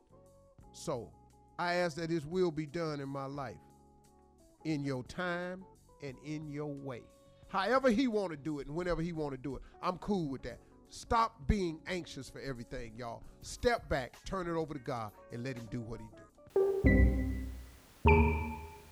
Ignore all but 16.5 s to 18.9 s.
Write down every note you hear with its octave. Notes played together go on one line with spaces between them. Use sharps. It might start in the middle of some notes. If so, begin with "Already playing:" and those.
G4
B1 G2 C4 B6
D#2 G#4 A5 D7